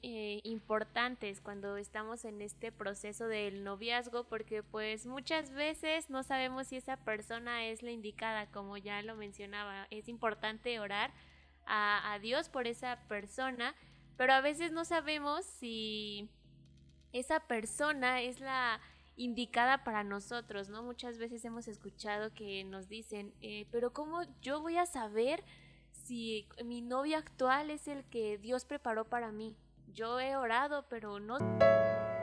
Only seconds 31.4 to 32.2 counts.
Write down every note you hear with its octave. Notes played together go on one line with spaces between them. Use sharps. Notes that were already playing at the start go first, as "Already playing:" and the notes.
Already playing: A2 F#3 A3
C#5 E5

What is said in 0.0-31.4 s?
eh, importantes cuando estamos en este proceso del noviazgo, porque pues muchas veces no sabemos si esa persona es la indicada, como ya lo mencionaba. Es importante orar a, a Dios por esa persona, pero a veces no sabemos si esa persona es la indicada para nosotros, ¿no? Muchas veces hemos escuchado que nos dicen, eh, pero ¿cómo yo voy a saber? si mi novio actual es el que Dios preparó para mí. Yo he orado, pero no